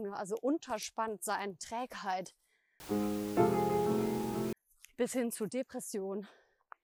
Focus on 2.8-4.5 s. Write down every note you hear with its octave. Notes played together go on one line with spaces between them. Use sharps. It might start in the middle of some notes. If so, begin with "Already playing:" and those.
G#2 G#3
F2 C3 G#3 F4 A4
G#4
G#4
C2 B2 A3
C3 F3 A3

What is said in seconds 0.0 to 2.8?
Ne? Also unterspannt sein, Trägheit